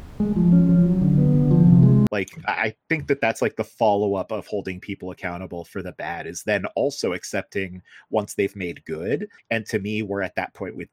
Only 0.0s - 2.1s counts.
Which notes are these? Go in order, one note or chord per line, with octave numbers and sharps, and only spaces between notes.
G#3
F3
C#4
F3
F#3
D3
B3
D3
F3
C3
G#3